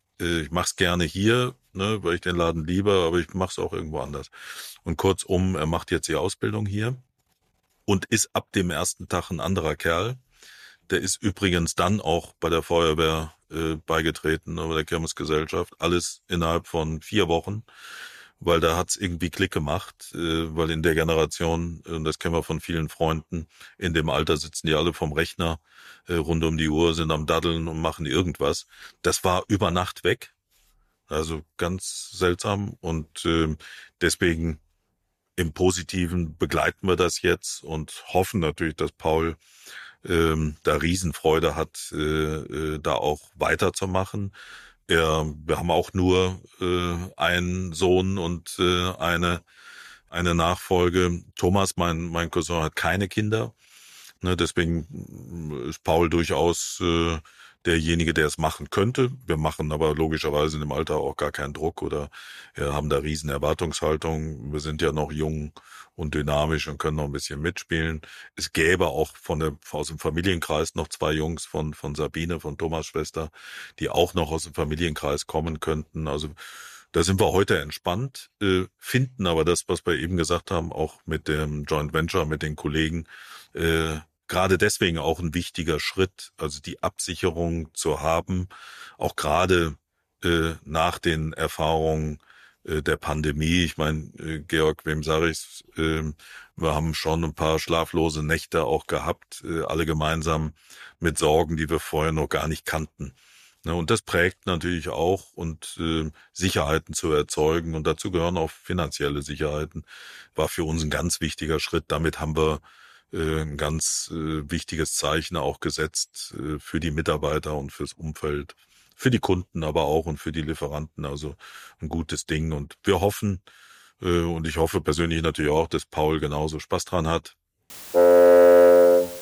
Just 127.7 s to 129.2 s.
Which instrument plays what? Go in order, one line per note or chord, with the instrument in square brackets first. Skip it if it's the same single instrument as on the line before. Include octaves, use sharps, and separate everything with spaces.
[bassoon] F2